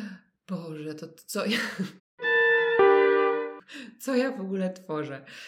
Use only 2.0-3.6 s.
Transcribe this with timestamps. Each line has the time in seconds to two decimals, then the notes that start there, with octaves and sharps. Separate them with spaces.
2.21 A#4 B4 A5
2.79 D4 G4 B4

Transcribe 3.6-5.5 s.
co ja w ogóle tworzę?